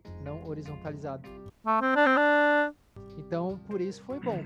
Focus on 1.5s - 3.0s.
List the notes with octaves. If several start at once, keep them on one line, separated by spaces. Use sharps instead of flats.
A3
C4
D4
C4
D4